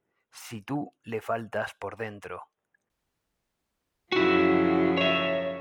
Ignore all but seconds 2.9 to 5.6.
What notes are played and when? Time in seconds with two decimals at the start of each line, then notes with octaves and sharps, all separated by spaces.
4.12 F#2 C#3 F3 E4 F#4
4.97 C#5 E5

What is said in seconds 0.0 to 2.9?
si tú le faltas por dentro.